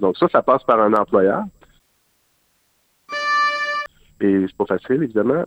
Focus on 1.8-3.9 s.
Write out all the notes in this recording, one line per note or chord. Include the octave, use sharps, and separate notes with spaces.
D5 D6